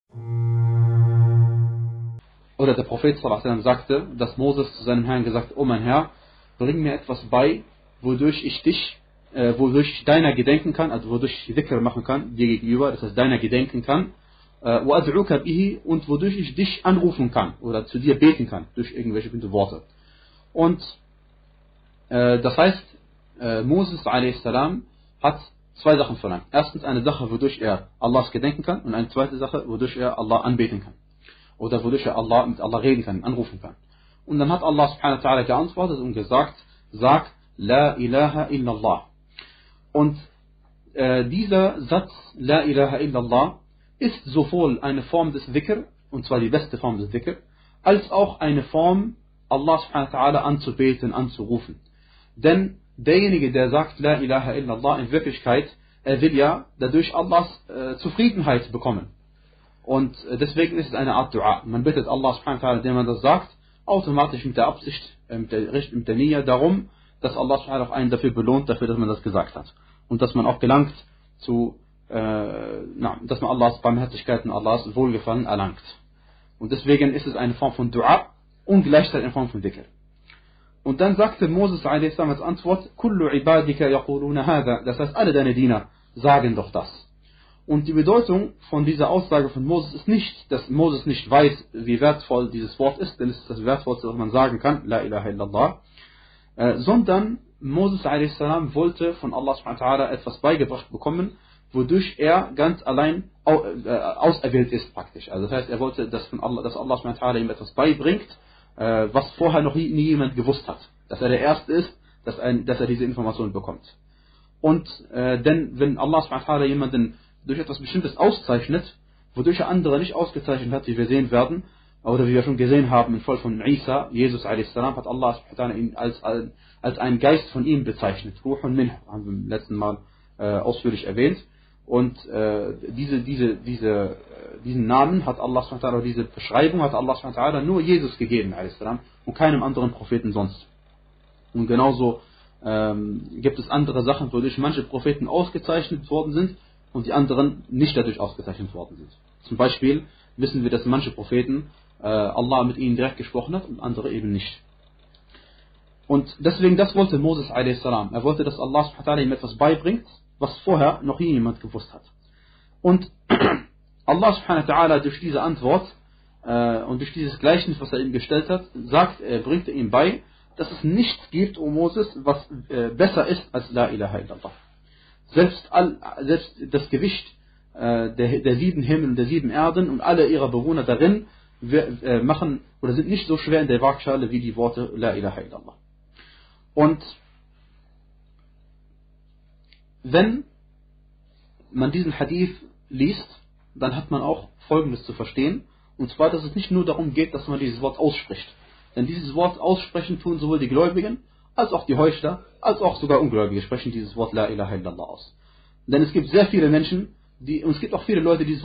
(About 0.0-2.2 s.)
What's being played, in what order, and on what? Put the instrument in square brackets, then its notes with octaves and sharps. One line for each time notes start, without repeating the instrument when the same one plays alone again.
[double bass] A#2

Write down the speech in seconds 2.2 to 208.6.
oder der Prophet sallallahu sagte, dass Moses zu seinem Herrn gesagt, oh mein Herr, bring mir etwas bei, wodurch ich dich, äh, wodurch ich deiner gedenken kann, also wodurch ich Dhikr machen kann, dir gegenüber, das heißt deiner gedenken kann, äh, und wodurch ich dich anrufen kann oder zu dir beten kann, durch irgendwelche bestimmte Worte. Und äh, das heißt, äh, Moses a.s. hat zwei Sachen verlangt. Erstens eine Sache, wodurch er Allahs gedenken kann und eine zweite Sache, wodurch er Allah anbeten kann. Oder wodurch er Allah mit Allah reden kann, anrufen kann. Und dann hat Allah subhanahu wa ta'ala geantwortet und gesagt, sag La ilaha illallah. Und äh, dieser Satz La ilaha illallah ist sowohl eine Form des Dhikr, und zwar die beste Form des Dhikr, als auch eine Form, Allah subhanahu wa ta'ala anzubeten, anzurufen. Denn derjenige, der sagt La ilaha illallah, in Wirklichkeit, er will ja dadurch Allahs äh, Zufriedenheit bekommen. Und äh, deswegen ist es eine Art Dua. Man bittet Allah indem man das sagt, automatisch mit der Absicht, äh, mit der, mit der Nia darum, dass Allah subhanahu einen dafür belohnt, dafür, dass man das gesagt hat. Und dass man auch gelangt zu, äh, na, dass man Allahs Barmherzigkeit und Allahs Wohlgefallen erlangt. Und deswegen ist es eine Form von Dua und gleichzeitig eine Form von Dhikr. Und dann sagte Moses a.s. als Antwort, Kullu ibadika yaquluna hada. Das heißt, alle deine Diener sagen doch das. Und die Bedeutung von dieser Aussage von Moses ist nicht, dass Moses nicht weiß, wie wertvoll dieses Wort ist, denn es ist das wertvollste, was man sagen kann, La ilaha illallah, äh, sondern Moses a.s. wollte von Allah subhanahu etwas beigebracht bekommen, wodurch er ganz allein äh, auserwählt ist praktisch. Also das heißt, er wollte, dass, von Allah, dass Allah ihm etwas beibringt, äh, was vorher noch nie, nie, jemand gewusst hat. Dass er der Erste ist, dass, ein, dass er diese Information bekommt. Und äh, denn wenn Allah subhanahu jemanden durch etwas Bestimmtes auszeichnet, wodurch er andere nicht ausgezeichnet hat, wie wir sehen werden, oder wie wir schon gesehen haben im Fall von Isa, Jesus a.s. hat Allah ihn als, als, einen Geist von ihm bezeichnet. Ruh und Min, haben wir im letzten Mal äh, ausführlich erwähnt. Und äh, diese, diese, diese, äh, diesen Namen hat Allah subhanahu diese Beschreibung hat Allah subhanahu nur Jesus gegeben und keinem anderen Propheten sonst. Und genauso ähm, gibt es andere Sachen, wodurch manche Propheten ausgezeichnet worden sind und die anderen nicht dadurch ausgezeichnet worden sind. Zum Beispiel wissen wir, dass manche Propheten äh, Allah mit ihnen direkt gesprochen hat und andere eben nicht. Und deswegen, das wollte Moses a.s. Er wollte, dass Allah ihm etwas beibringt, was vorher noch nie jemand gewusst hat. Und Allah subhanahu durch diese Antwort äh, und durch dieses Gleichnis, was er ihm gestellt hat, sagt, er bringt er ihm bei, dass es nichts gibt, o Moses, was äh, besser ist als La ilaha illallah. Selbst, all, selbst das Gewicht äh, der, der sieben Himmel und der sieben Erden und alle ihrer Bewohner darin wir, äh, machen oder sind nicht so schwer in der Waagschale wie die Worte La ilaha illallah. Und wenn man diesen Hadith liest, dann hat man auch Folgendes zu verstehen. Und zwar, dass es nicht nur darum geht, dass man dieses Wort ausspricht. Denn dieses Wort aussprechen tun sowohl die Gläubigen, als auch die Heuchler, als auch sogar Ungläubige sprechen dieses Wort La ilaha illallah aus. Denn es gibt sehr viele Menschen, die, und es gibt auch viele Leute, die dieses